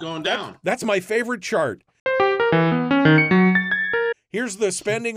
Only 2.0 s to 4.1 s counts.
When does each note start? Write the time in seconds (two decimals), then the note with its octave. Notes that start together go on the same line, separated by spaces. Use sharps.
2.06 C5
2.20 G4
2.40 A#4
2.52 E3
2.72 B3
2.91 C#4
3.05 D#3
3.18 C#7
3.31 F#3
3.55 A6
3.71 G#6
3.93 A#4